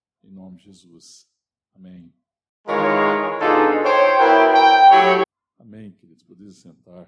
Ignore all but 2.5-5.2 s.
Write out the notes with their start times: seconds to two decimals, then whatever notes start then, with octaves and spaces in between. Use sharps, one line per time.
2.67 D#3 E3 G#3 F4 A#4 C#5
3.41 B2 D4 D#4 F4 G#4 A4
3.84 C5 C#5 G5
4.19 B3 E4 F#4 A#4 G5
4.54 G5
4.90 F#3 A3 E4 G4 C#5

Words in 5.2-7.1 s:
Amém, queridos. Podem sentar.